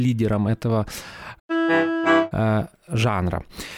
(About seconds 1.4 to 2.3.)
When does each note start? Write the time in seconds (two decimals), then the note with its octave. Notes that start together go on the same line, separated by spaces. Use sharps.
1.50 E4
1.68 G2 E3
2.05 G2 E3 E4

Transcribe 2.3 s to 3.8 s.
жанра.